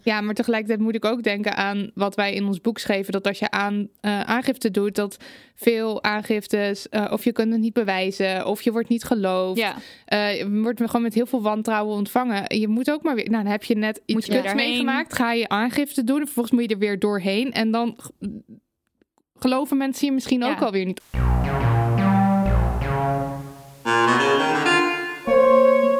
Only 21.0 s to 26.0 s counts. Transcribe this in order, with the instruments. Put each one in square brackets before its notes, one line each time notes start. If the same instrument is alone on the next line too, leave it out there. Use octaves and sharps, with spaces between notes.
[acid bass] B1
C#3
A#2
G3
A#1
C#3
[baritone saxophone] A#2
B2
C#3
D#3
D3
F4
[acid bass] A#3 [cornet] C5 [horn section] C#5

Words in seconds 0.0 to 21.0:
Ja, maar tegelijkertijd moet ik ook denken aan wat wij in ons boek schreven. Dat als je aan, eh, aangifte doet, dat veel aangiftes, eh, of je kunt het niet bewijzen, of je wordt niet geloofd. Ja, Eh, je wordt gewoon met heel veel wantrouwen ontvangen. Je moet ook maar weer. Nou, dan heb je net iets je meegemaakt. Ga je aangifte doen. Vervolgens moet je er weer doorheen. En dan geloven mensen je misschien ook alweer niet.